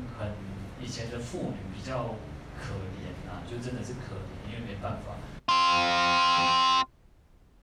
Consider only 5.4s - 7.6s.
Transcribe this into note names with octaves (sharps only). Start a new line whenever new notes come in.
C4 F4